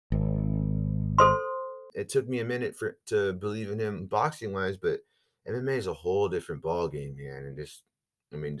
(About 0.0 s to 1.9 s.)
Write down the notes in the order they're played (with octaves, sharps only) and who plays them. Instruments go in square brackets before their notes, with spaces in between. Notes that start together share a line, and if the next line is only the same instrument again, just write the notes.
[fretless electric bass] G#1
[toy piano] A4 C5 C6